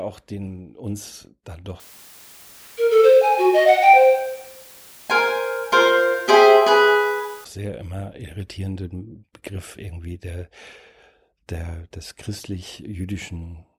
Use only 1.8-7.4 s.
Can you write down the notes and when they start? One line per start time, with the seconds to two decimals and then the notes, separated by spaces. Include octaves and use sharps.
2.78 A#4
2.91 A4
3.04 C5
3.22 G#5
3.39 F#4
3.54 D#5
3.67 F#5
3.81 G5
3.95 C5
5.10 A#4 C5 G#5
5.72 F4 A#4 C5
6.28 G4 G#4 C5 E5
6.66 G#4 B4